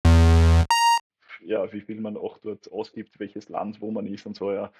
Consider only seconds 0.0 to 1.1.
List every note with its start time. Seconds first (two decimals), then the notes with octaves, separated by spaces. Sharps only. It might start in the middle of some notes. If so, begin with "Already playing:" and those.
0.05 E2
0.71 A#5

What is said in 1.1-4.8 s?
ja, wie viel man auch dort ausgibt, welches Land, wo man ist und so, ja.